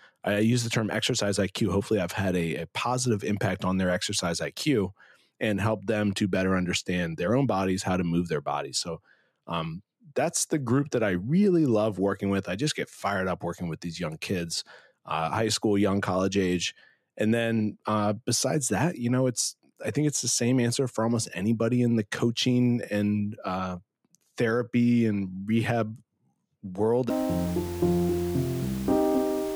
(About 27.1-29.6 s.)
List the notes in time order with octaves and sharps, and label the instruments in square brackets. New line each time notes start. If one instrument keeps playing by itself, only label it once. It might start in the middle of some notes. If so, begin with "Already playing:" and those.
Already playing: [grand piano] C4 D#4
F2
F3
F2 F4
F3
C3
C2
C4 D#4 G4
C4